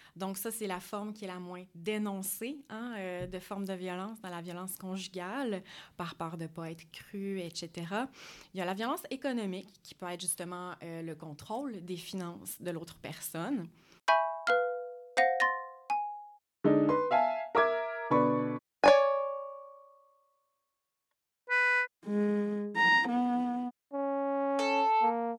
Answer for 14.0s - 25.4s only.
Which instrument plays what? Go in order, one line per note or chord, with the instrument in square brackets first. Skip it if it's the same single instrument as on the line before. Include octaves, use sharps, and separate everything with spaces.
[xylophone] E5 G#5 B5 C#6 G6
B4 F5 F6
C5 F5 F#5 A#6
C6 A6 A#6
G#5
[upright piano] D3 G#3 D4 D#4
B4 C6
E5 F5 G#5 A5
A#4 E5 D6 G#6
B2 D3 B4 D5 B5 C#6
[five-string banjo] C#5 D5 G#5
[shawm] B4
[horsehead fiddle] G#3
A#5
B3
[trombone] C#4
[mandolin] A4
[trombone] A#3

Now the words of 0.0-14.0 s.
Donc ça, c'est la forme qui est la moins dénoncée hein, euh, de forme de violence dans la violence conjugale, par peur de ne pas être cru, etc. Il y a la violence économique, qui peut être justement euh, le contrôle des finances de l'autre personne.